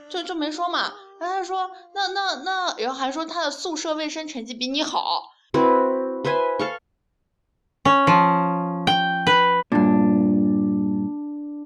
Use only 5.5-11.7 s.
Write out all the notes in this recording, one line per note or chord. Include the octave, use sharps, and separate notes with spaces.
C4 E4 F#4 B4
B4 C5 E5 G#5
A4 F5 C#6
C#4
F3
G5
B4
G2 A#2 D4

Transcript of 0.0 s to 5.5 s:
就就没说嘛。然后他说，那那那，然后还说他的宿舍卫生成绩比你好。